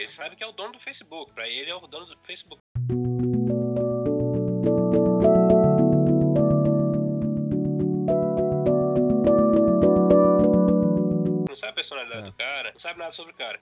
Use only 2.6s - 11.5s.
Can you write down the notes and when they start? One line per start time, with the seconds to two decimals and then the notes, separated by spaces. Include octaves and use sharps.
2.76 B2
2.90 B3 F#4
3.05 B2
3.19 B3 F#4
3.34 A3
3.47 F#4 D5
3.62 A3
3.76 F#4 D5
3.91 B2
4.05 F#3 D4 A4
4.20 B2
4.34 F#3 D4 A4
4.48 F#3
4.63 B3 E4 A4 D5
4.78 F#3
4.92 B3 E4 A4 D5
5.06 F#3
5.20 A3 F#4 A4 E5
5.35 F#3
5.50 A3 F#4 A4 E5
5.64 D3
5.78 B3 E4
5.93 D3
6.07 B3 E4
6.21 D3
6.36 A3 E4 D5
6.51 D3
6.65 A3 E4 D5
6.79 F#3
6.94 A3 D4
7.08 F#3
7.22 A3 D4
7.37 D3
7.51 F#3 D4 F#4
7.65 D3
7.80 F#3 D4 F#4
7.94 A3
8.08 F#4 B4 E5
8.23 A3
8.37 F#4 B4 E5
8.52 D3
8.66 B3 F#4 D5
8.81 D3
8.96 B3 F#4 D5
9.10 A3
9.24 E4 D5
9.38 A3
9.53 E4 D5
9.68 F#3
9.82 D4 F#4 B4 D5
9.96 F#3
10.10 D4 F#4 B4 D5
10.24 F#3
10.39 A3 D4 B4
10.54 F#3
10.68 A3 D4 B4
10.83 E3
10.97 D4 F#4
11.11 E3
11.25 D4 F#4